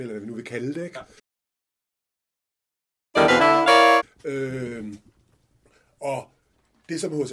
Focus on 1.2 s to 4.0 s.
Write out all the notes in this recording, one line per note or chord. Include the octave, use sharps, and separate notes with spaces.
E2 D3 D#3 G3 E4 D5
E2 B2 C4 B4 F5
D3 E4
E4 A#4 C#5 D5 F5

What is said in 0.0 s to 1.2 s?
eller hvad vi nu vil kalde det, ikke?